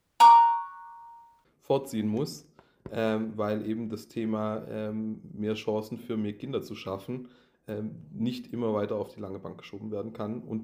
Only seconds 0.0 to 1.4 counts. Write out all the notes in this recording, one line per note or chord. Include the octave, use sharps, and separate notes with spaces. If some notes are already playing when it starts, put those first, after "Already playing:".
A#5 C#6 D6 F#6